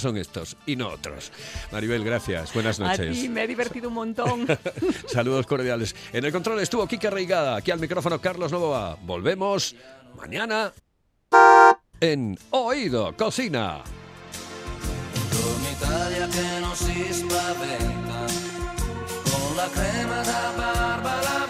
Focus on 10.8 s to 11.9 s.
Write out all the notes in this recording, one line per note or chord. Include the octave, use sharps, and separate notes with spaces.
F4 G4 A#4